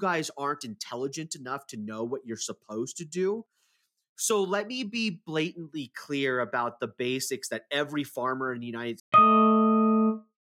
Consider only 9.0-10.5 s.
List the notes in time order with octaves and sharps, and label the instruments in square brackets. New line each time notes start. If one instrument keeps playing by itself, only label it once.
[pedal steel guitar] A3 D#5 [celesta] D#6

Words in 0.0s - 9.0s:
guys aren't intelligent enough to know what you're supposed to do. So let me be blatantly clear about the basics that every farmer in the United